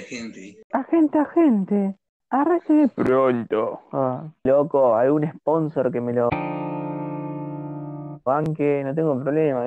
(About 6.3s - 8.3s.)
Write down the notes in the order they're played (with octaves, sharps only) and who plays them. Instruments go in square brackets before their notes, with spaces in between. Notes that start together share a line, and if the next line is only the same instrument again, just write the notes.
[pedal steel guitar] D3 F3 D4 D#4 G5